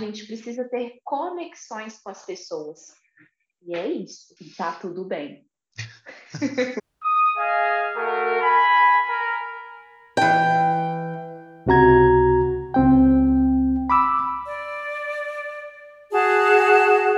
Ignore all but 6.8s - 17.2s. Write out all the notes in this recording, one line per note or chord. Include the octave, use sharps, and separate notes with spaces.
D#6
G#4 D#5 F5 G#5
A3 F#4 A#4
G#5 B5
A#4
E3 G5
C#2 C3 F#4 A#5 G#6
C#2 C4 G5
B5 D6 E6
D5
F#4 G#4 A5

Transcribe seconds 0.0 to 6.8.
gente precisa ter conexões com as pessoas. E é isso, e tá tudo bem.